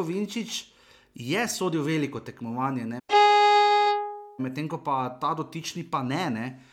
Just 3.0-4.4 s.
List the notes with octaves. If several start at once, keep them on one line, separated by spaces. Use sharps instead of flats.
G#4